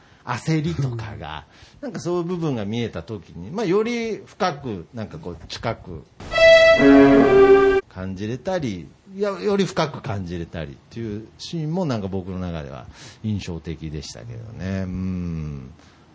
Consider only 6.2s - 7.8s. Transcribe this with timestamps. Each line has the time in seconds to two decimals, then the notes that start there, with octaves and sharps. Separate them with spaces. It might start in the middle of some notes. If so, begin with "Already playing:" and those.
6.34 E5
6.78 C#3
7.22 G4